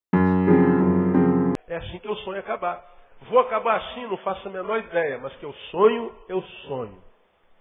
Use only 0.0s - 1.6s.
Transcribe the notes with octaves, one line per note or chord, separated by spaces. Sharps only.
F#2
C#3 F3 C4
F#2
C#3 F3 C4